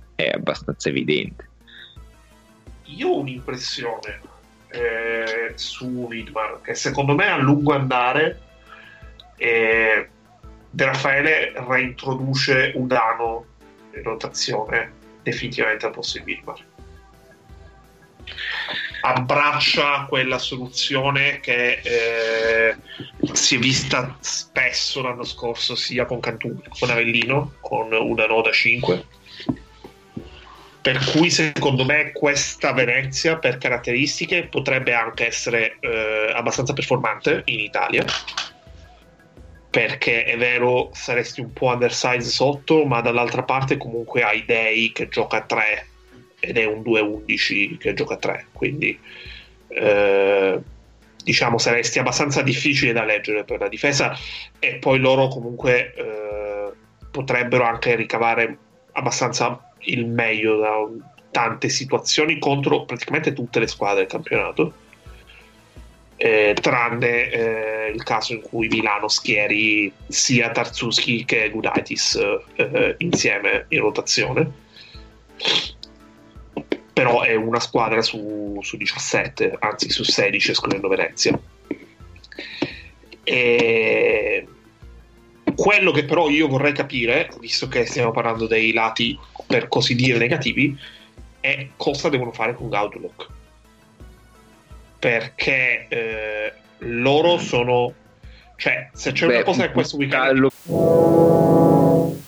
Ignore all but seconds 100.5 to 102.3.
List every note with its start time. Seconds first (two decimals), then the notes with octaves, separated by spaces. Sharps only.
100.69 G#1 F#2 C#3 E3